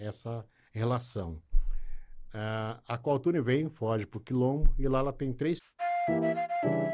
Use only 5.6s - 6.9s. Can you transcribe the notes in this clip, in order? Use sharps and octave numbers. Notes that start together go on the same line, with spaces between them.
F5
E3 A#3 E4 G4 E5
E5
F5
F5
C#3 E3 G3 D4 E5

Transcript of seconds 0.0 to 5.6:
essa relação. Uh, a Qualtune vem, foge para o Quilombo, e lá ela tem três